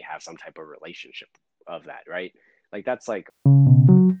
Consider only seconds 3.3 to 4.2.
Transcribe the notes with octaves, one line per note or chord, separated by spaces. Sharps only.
C#3
B2
F#3